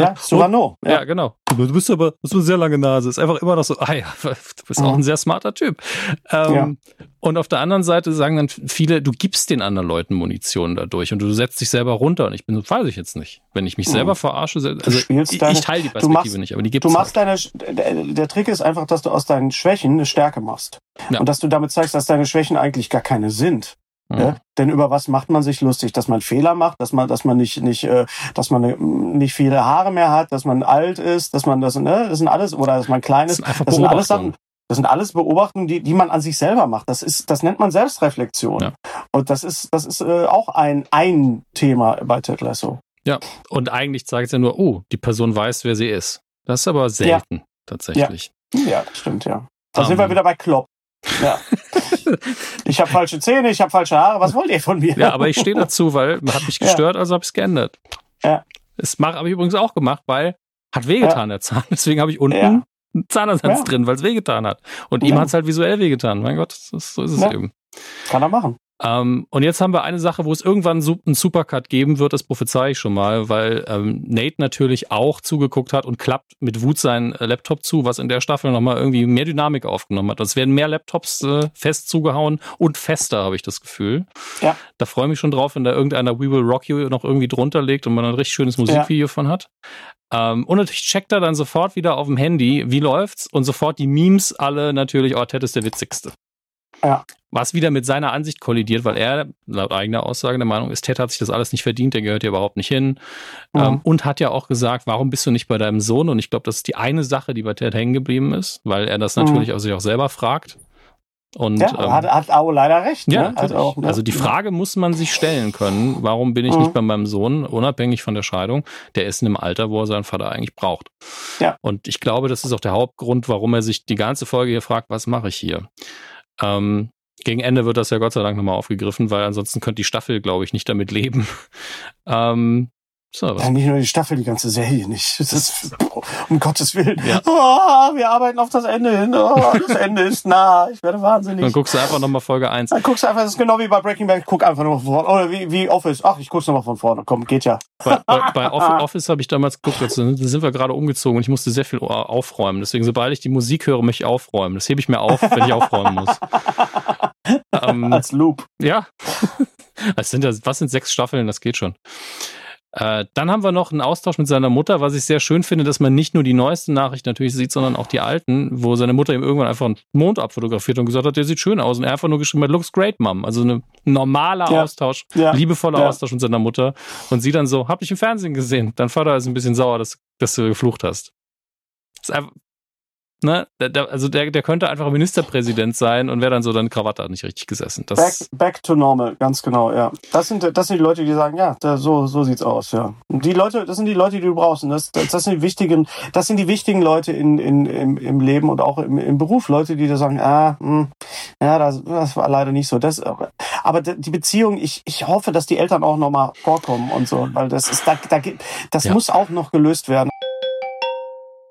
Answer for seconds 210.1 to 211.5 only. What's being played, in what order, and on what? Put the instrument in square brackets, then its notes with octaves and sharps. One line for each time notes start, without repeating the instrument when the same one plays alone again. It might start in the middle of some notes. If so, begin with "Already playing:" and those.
Already playing: [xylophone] G5
C5
C5
G5
C5 A#5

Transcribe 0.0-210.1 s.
Ja, Solano. Ja. ja, genau. Du bist aber, du hast eine sehr lange Nase. Ist einfach immer noch so, ah ja, du bist mhm. auch ein sehr smarter Typ. Ähm, ja. Und auf der anderen Seite sagen dann viele, du gibst den anderen Leuten Munition dadurch und du setzt dich selber runter. Und ich bin, weiß ich jetzt nicht. Wenn ich mich selber mhm. verarsche, also ich, deine, ich teile die Perspektive machst, nicht, aber die gibt's Du machst halt. deine, der, der Trick ist einfach, dass du aus deinen Schwächen eine Stärke machst. Ja. Und dass du damit zeigst, dass deine Schwächen eigentlich gar keine sind. Mhm. Ja? Denn über was macht man sich lustig? Dass man Fehler macht, dass man, dass man nicht, nicht, äh, dass man äh, nicht viele Haare mehr hat, dass man alt ist, dass man das, ne, das sind alles, oder dass man klein ist. Das sind, das sind alles Sachen. Das sind alles Beobachtungen, die, die man an sich selber macht. Das ist, das nennt man Selbstreflexion. Ja. Und das ist, das ist äh, auch ein, ein Thema bei Ted Lasso. Ja. Und eigentlich zeigt es ja nur, oh, die Person weiß, wer sie ist. Das ist aber selten, ja. tatsächlich. Ja. ja, das stimmt, ja. Da um, sind wir ähm. wieder bei Klopp. Ja. ich habe falsche Zähne, ich habe falsche Haare. Was wollt ihr von mir? Ja, aber ich stehe dazu, weil hat mich gestört, ja. also habe ich es geändert. Ja. Das habe ich übrigens auch gemacht, weil hat wehgetan ja. der Zahn. Deswegen habe ich unten ja. einen Zahnersatz drin, weil es wehgetan hat. Und ihm hat es halt visuell wehgetan. Mein Gott, das, so ist es eben. Kann er machen. Ähm, und jetzt haben wir eine Sache, wo es irgendwann einen Supercut geben wird, das prophezei ich schon mal, weil ähm, Nate natürlich auch zugeguckt hat und klappt mit Wut seinen äh, Laptop zu, was in der Staffel nochmal irgendwie mehr Dynamik aufgenommen hat. Es werden mehr Laptops äh, fest zugehauen und fester, habe ich das Gefühl. Ja. Da freue ich mich schon drauf, wenn da irgendeiner We Will Rock You noch irgendwie drunter legt und man ein richtig schönes Musikvideo ja. von hat. Ähm, und natürlich checkt er dann sofort wieder auf dem Handy, wie läuft's und sofort die Memes alle natürlich, oh, Ted ist der witzigste. Ja. Was wieder mit seiner Ansicht kollidiert, weil er laut eigener Aussage der Meinung ist, Ted hat sich das alles nicht verdient, der gehört hier überhaupt nicht hin. Mhm. Ähm, und hat ja auch gesagt, warum bist du nicht bei deinem Sohn? Und ich glaube, das ist die eine Sache, die bei Ted hängen geblieben ist, weil er das mhm. natürlich auch sich auch selber fragt. Und, ja, ähm, hat, hat auch leider recht. Ja, ne? also, auch, ne? also die Frage muss man sich stellen können, warum bin ich mhm. nicht bei meinem Sohn, unabhängig von der Scheidung, der ist in einem Alter, wo er seinen Vater eigentlich braucht. Ja. Und ich glaube, das ist auch der Hauptgrund, warum er sich die ganze Folge hier fragt, was mache ich hier? Ähm, gegen Ende wird das ja Gott sei Dank nochmal aufgegriffen, weil ansonsten könnte die Staffel, glaube ich, nicht damit leben. ähm, so, ja, nicht nur die Staffel, die ganze Serie nicht. Das ist, um Gottes Willen. Ja. Oh, wir arbeiten auf das Ende hin. Oh, das Ende ist nah. Ich werde wahnsinnig. Dann guckst du einfach nochmal Folge 1. Dann guckst du einfach, das ist genau wie bei Breaking Bad. Guck einfach nochmal von vorne. Oder wie, wie Office. Ach, ich guck's nochmal von vorne. Komm, geht ja. Bei, bei, bei Office habe ich damals geguckt, da sind wir gerade umgezogen und ich musste sehr viel aufräumen. Deswegen, sobald ich die Musik höre, möchte ich aufräumen. Das hebe ich mir auf, wenn ich aufräumen muss. ähm, Als Loop. Ja. Es sind ja, was sind sechs Staffeln? Das geht schon. Äh, dann haben wir noch einen Austausch mit seiner Mutter, was ich sehr schön finde, dass man nicht nur die neuesten Nachrichten natürlich sieht, sondern auch die alten, wo seine Mutter ihm irgendwann einfach einen Mond abfotografiert und gesagt hat, der sieht schön aus. Und er einfach nur geschrieben hat, looks great, Mom. Also ein normaler ja. Austausch, ja. liebevoller ja. Austausch mit seiner Mutter. Und sie dann so, hab ich im Fernsehen gesehen. Dein Vater ist ein bisschen sauer, dass, dass du geflucht hast. Das ist einfach, Ne? Der, also der, der könnte einfach Ministerpräsident sein und wäre dann so, dann Krawatte hat nicht richtig gesessen. Das back, back to normal, ganz genau, ja. Das sind, das sind die Leute, die sagen, ja, da, so, so sieht's aus, ja. Und die Leute, das sind die Leute, die du brauchst. Und das, das, das sind die wichtigen, das sind die wichtigen Leute in, in, im, im Leben und auch im, im Beruf. Leute, die da sagen, ah, mh, hm, ja, das, das war leider nicht so. Das, aber die Beziehung, ich, ich hoffe, dass die Eltern auch nochmal vorkommen und so, weil das ist, da, da das ja. muss auch noch gelöst werden.